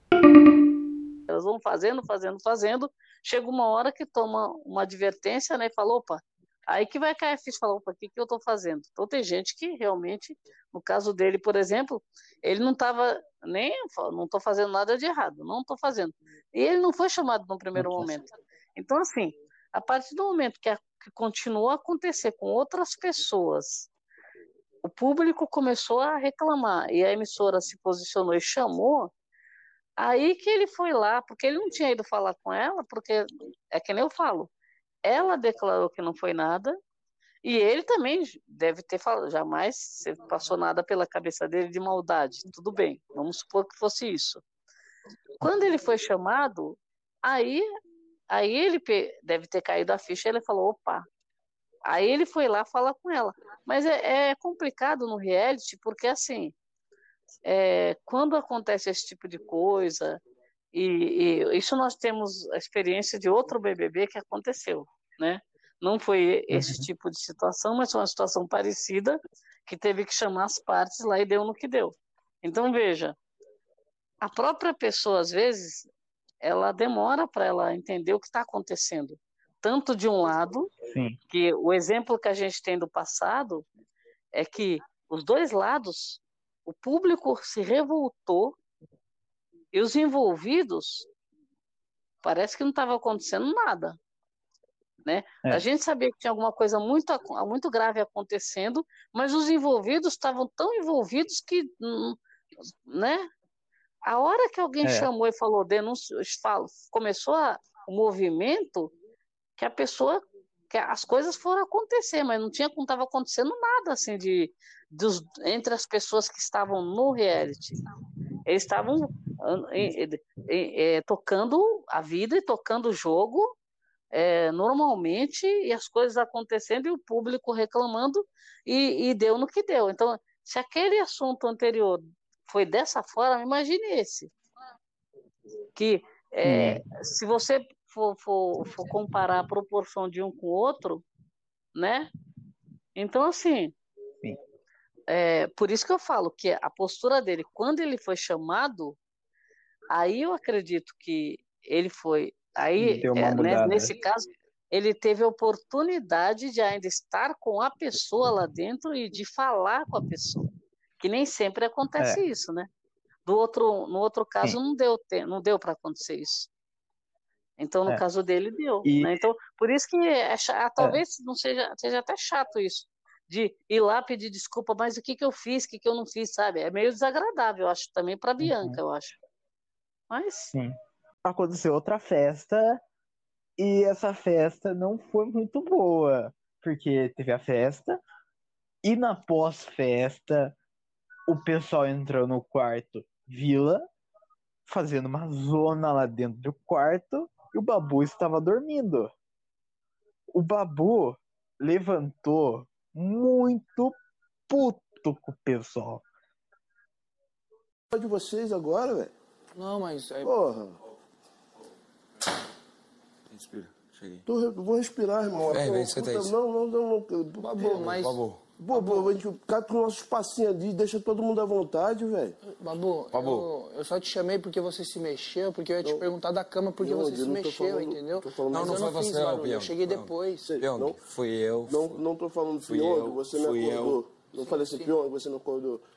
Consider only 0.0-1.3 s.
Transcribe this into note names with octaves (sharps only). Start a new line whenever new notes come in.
F4
D4
D4
D4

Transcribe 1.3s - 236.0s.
elas vão fazendo, fazendo, fazendo, chega uma hora que toma uma advertência, né, e fala, opa, Aí que vai cair a ficha e falar, opa, o que, que eu estou fazendo? Então tem gente que realmente, no caso dele, por exemplo, ele não estava nem, não estou fazendo nada de errado, não estou fazendo. E ele não foi chamado no primeiro momento. Então, assim, a partir do momento que, a, que continuou a acontecer com outras pessoas, o público começou a reclamar e a emissora se posicionou e chamou, aí que ele foi lá, porque ele não tinha ido falar com ela, porque é que nem eu falo, ela declarou que não foi nada, e ele também deve ter falado, jamais passou nada pela cabeça dele de maldade. Tudo bem, vamos supor que fosse isso. Quando ele foi chamado, aí, aí ele deve ter caído a ficha, ele falou, opa. Aí ele foi lá falar com ela. Mas é, é complicado no reality, porque assim, é, quando acontece esse tipo de coisa, e, e, isso nós temos a experiência de outro BBB que aconteceu, né? Não foi esse uhum. tipo de situação, mas foi uma situação parecida que teve que chamar as partes lá e deu no que deu. Então veja, a própria pessoa às vezes ela demora para ela entender o que está acontecendo, tanto de um lado, Sim. que o exemplo que a gente tem do passado é que os dois lados, o público se revoltou e os envolvidos parece que não estava acontecendo nada. Né? É. A gente sabia que tinha alguma coisa muito, muito grave acontecendo, mas os envolvidos estavam tão envolvidos que, hum, né? A hora que alguém é. chamou e falou denúncia, começou a, o movimento, que a pessoa, que as coisas foram acontecer, mas não tinha, não estava acontecendo nada assim de dos, entre as pessoas que estavam no reality. Eles estavam é, tocando a vida e tocando o jogo é, normalmente e as coisas acontecendo e o público reclamando e, e, deu no que deu. Então, se aquele assunto anterior foi dessa forma, imagine esse. Que é, se você for, for, for comparar a proporção de um com o outro, né? Então, assim, é, por isso que eu falo que a postura dele, quando ele foi chamado, aí eu acredito que ele foi. Aí, é, né, nesse caso, ele teve a oportunidade de ainda estar com a pessoa lá dentro e de falar com a pessoa. Que nem sempre acontece é. isso, né? Do outro, no outro caso, Sim. não deu, não deu para acontecer isso. Então, no é. caso dele, deu. E... Né? Então, por isso que é, ah, talvez não seja, seja até chato isso de ir lá pedir desculpa, mas o que, que eu fiz, o que, que eu não fiz, sabe? É meio desagradável, eu acho, também para Bianca, uhum. eu acho. Mas. Sim. Aconteceu outra festa e essa festa não foi muito boa, porque teve a festa e na pós-festa o pessoal entrou no quarto Vila, fazendo uma zona lá dentro do quarto e o Babu estava dormindo. O Babu levantou muito puto com o pessoal. de vocês agora, velho. Não, mas. É... Porra. Respira. Tô, vou respirar, irmão. Vem, Pô, vem, senta aí. Não, não, não. não Babu, mas- Babu. Pô, pô, a gente com o nosso espacinho ali, deixa todo mundo à vontade, velho. Babu, Babu. Eu, eu só te chamei porque você se mexeu, porque eu ia te perguntar da cama porque Não, você eu se não mexeu, falando- entendeu? falando- Não, não eu foi fiz você, barulho, Pyong. Eu cheguei Não. depois. Pyong, não- fui eu. Não, não tô falando Fui eu, você me fui acordou. Não falei assim, Pyong, você me acordou.